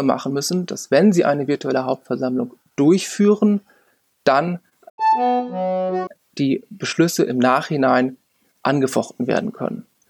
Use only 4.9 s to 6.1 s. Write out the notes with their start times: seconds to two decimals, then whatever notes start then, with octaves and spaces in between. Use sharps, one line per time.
5.00 A5
5.16 B3
5.50 F#3
5.91 F#4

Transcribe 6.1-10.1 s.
die Beschlüsse im Nachhinein angefochten werden können.